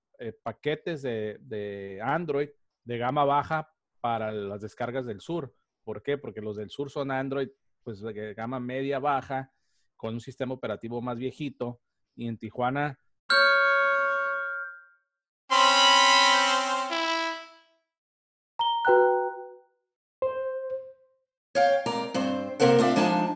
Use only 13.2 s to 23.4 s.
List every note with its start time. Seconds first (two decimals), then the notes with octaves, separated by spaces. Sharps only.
13.30 C#5 F6 G6
15.52 C4 C#4 C5 B5
16.91 E4
18.59 A#5 G7
18.85 F#4 B4 G5 A#5 F#6
20.22 C5
21.55 C#5 F5 G5
21.86 G#2 C4 A#4 D5 A#5
22.14 G2 C4 C5
22.60 C3 A#3 C4 A#4 C5 F#5
22.79 C4 D4 F4 D5 E5
22.96 F3 G#3 D4 D#4 F#5 A5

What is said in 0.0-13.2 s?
eh, paquetes de, de Android de gama baja para las descargas del sur. ¿Por qué? Porque los del sur son Android, pues de gama media baja, con un sistema operativo más viejito. Y en Tijuana,